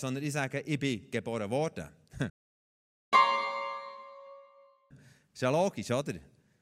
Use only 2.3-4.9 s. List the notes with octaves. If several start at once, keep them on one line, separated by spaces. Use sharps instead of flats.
C#5 A#5 C6 D6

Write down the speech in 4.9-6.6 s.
ist ja logisch, oder?